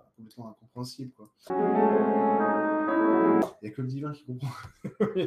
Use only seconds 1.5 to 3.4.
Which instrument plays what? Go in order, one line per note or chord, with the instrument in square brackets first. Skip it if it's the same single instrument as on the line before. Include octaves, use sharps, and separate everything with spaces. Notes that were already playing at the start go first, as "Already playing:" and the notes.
Already playing: [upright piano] F#3 F#4 [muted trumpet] C#4
[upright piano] G#3 G#4
A3 A4
[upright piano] C4 C5 [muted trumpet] C#4
[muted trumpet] D#4
[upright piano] D#5
[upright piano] C#4 C#5 [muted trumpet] E4
[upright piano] A3 A4
F#3 F#4
G#3 G#4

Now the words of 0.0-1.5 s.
complètement incompréhensible, quoi.